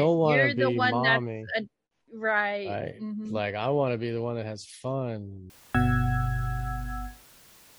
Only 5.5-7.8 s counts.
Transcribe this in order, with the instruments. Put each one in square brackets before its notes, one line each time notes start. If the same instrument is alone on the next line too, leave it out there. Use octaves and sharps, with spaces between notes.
[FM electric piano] G1 B2 F#5 E6 G#6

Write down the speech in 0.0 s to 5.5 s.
You're the one mommy. that's right. Right. Mhm. Like I want to be the one that has fun.